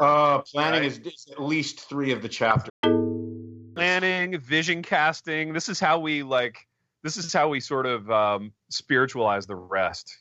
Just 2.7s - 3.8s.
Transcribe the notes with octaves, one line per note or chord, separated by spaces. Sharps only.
G#2 B3 E4 G#4 A4 D#5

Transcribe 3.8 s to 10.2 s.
planning, vision casting. This is how we like. This is how we sort of um, spiritualize the rest.